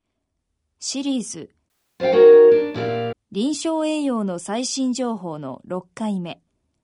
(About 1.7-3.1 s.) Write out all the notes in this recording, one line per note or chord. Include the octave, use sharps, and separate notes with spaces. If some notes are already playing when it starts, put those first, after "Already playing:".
F4 C5 E5 F5 G5
D#4 F#4 A#4 C#5
D4
A#2 E4 G4 F5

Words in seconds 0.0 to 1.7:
シリーズ、